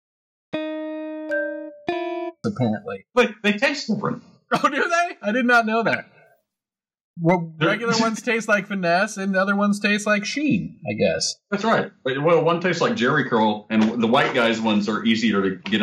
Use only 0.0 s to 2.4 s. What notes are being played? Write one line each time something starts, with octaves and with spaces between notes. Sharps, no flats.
D#4
D5 G6
E4 F4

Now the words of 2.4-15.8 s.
Apparently. But they taste different. Oh, do they? I did not know that. Well, regular ones taste like finesse, and the other ones taste like sheen. I guess. That's right. Well, one tastes like Jheri curl, and the white guys ones are easier to get